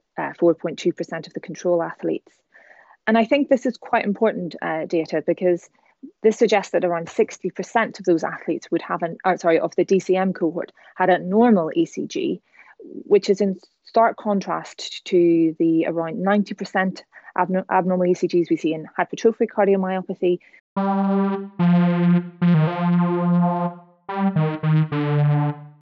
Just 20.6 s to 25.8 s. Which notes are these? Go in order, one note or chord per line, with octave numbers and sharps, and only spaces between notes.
G3
F3
F3
D#3
F3
G3
D#3
D#3
D3